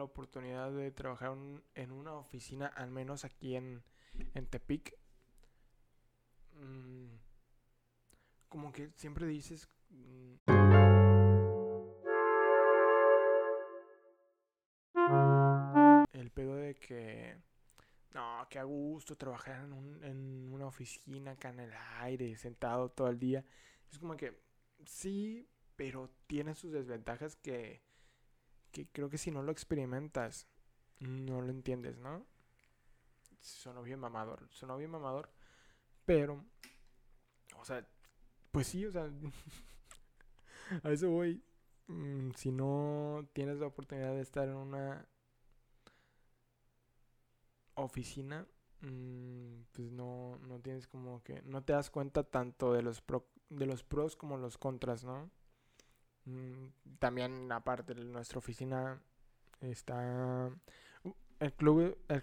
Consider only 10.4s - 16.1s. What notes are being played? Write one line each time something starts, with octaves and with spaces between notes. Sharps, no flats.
B1 G2 F#4 G#4 C5
A4 C#5 F5
F4 G4 A4 C#5
F4
C#3
D4